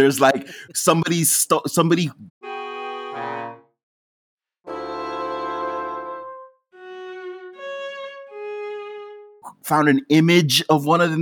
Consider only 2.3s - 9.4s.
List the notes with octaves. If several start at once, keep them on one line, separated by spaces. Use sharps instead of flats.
B3 F#4 G#4 G5
A#2 C#3
D2 F3 E4 C5
F#4
C#5
G#4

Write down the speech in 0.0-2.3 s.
There's like somebody st- somebody